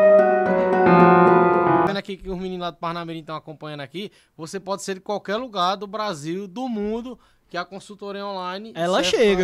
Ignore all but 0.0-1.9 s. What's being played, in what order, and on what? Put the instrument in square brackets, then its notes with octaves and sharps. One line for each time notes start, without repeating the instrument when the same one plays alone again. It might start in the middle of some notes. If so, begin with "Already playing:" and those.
Already playing: [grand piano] G3 [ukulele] D#5
[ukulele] F#4
[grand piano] F#3 [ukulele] B4
[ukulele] F#4
[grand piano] F3
[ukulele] F#4
[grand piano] F3 [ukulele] B4
[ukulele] B4
[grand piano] E3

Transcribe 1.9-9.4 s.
vendo aqui que os meninos lá do Parnamirim estão acompanhando aqui. Você pode ser de qualquer lugar do Brasil, do mundo, que a consultoria online. Ela chega.